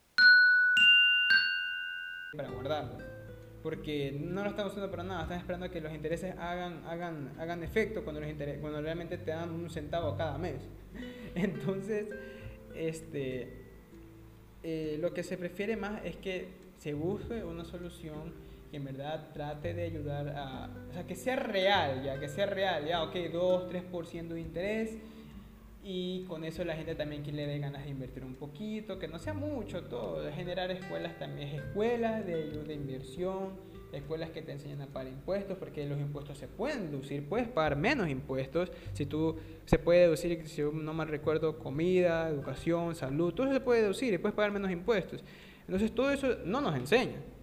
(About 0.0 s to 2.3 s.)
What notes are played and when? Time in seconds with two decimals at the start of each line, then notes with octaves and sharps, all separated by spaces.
0.18 F#6
0.77 F7
1.30 G6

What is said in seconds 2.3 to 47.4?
Para guardarla porque no lo están usando para nada, están esperando a que los intereses hagan, hagan, hagan efecto cuando, los cuando realmente te dan un centavo cada mes. Entonces, este, eh, lo que se prefiere más es que se busque una solución que en verdad trate de ayudar a, o sea, que sea real, ya, que sea real, ya, ok, 2, 3% de interés y con eso la gente también que le dé ganas de invertir un poquito, que no sea mucho todo, generar escuelas también, escuelas de, de inversión, escuelas que te enseñan a pagar impuestos, porque los impuestos se pueden deducir, puedes pagar menos impuestos, si tú se puede deducir, si no mal recuerdo, comida, educación, salud, todo eso se puede deducir y puedes pagar menos impuestos. Entonces todo eso no nos enseña.